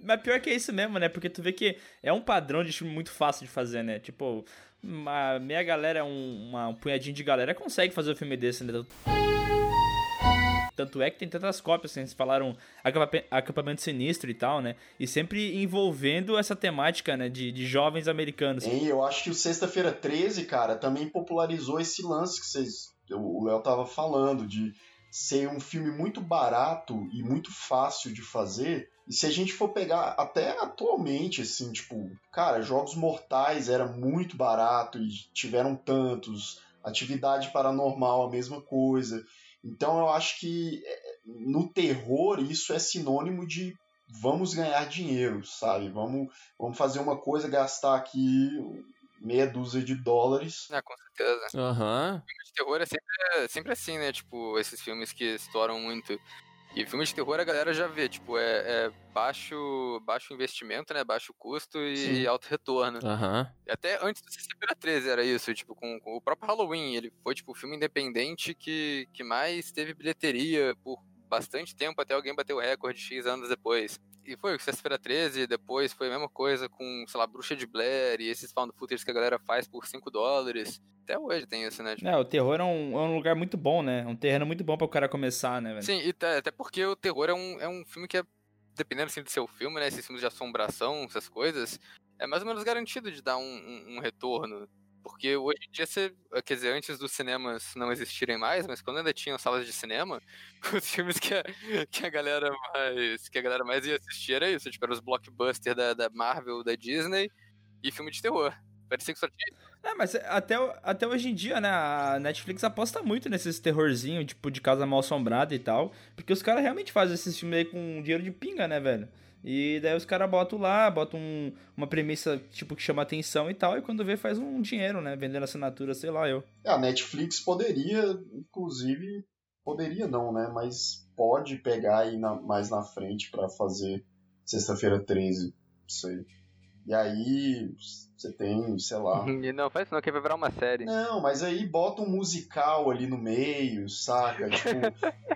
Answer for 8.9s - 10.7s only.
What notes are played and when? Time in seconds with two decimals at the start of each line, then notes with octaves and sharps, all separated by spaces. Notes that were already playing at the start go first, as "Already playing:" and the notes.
9.06 G#1 A#2 G#4
9.71 A#5
10.21 A1 F2 B3 F#5 B5